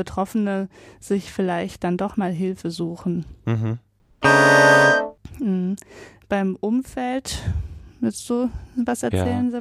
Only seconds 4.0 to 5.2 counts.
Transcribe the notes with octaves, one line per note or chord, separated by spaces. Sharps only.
C#3 A3 B3 C4 D4 D#5 A#5 G6